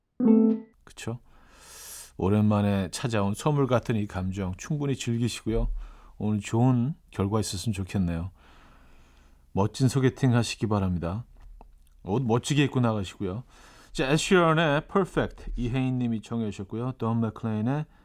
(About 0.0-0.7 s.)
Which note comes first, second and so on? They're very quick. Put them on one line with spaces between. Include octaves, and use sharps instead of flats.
B3 C4 A3 A4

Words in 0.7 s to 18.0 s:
그쵸? 오랜만에 찾아온 선물 같은 이 감정 충분히 즐기시고요. 오늘 좋은 결과 있었으면 좋겠네요. 멋진 소개팅 하시기 바랍니다. 옷 멋지게 입고 나가시고요. 자, 애쉬런의 Perfect 이혜인 님이 청해 주셨고요. 돈 맥클레인의